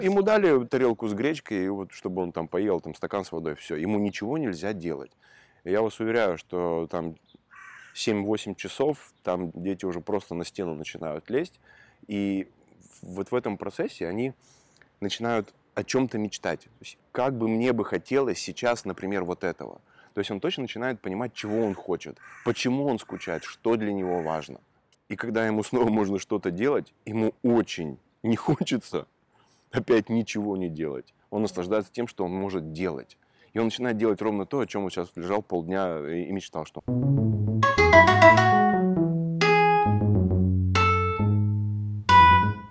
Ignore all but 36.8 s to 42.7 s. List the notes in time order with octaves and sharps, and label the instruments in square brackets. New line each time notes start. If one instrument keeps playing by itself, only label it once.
[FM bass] B2
C#3
A2
G#2
A2
[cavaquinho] C#5
[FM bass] E2 [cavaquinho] G#4
[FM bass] F#2 [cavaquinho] E4
[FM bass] G#2 [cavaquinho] F#4
[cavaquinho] E4
[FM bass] A2
[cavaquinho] F#4
[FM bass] G#3
F#3
E3
[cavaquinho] G#4
[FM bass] G#2
G#2
F#2
F#2
[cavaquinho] A4
[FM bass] G#2
[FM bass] F#2 [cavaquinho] B4
[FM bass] E2
F#2
G#2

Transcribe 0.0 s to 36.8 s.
ему дали тарелку с гречкой, и вот, чтобы он там поел, там стакан с водой, все. Ему ничего нельзя делать. Я вас уверяю, что там 7-8 часов, там дети уже просто на стену начинают лезть. И вот в этом процессе они начинают о чем-то мечтать. То есть, как бы мне бы хотелось сейчас, например, вот этого. То есть он точно начинает понимать, чего он хочет, почему он скучает, что для него важно. И когда ему снова можно что-то делать, ему очень не хочется опять ничего не делать. Он наслаждается тем, что он может делать. И он начинает делать ровно то, о чем он сейчас лежал полдня и мечтал, что